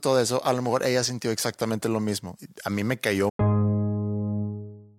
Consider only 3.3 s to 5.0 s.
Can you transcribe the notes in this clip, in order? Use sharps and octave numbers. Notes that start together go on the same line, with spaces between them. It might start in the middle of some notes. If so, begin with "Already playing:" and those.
G#2 G#3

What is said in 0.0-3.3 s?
todo eso, a lo mejor ella sintió exactamente lo mismo. A mí me cayó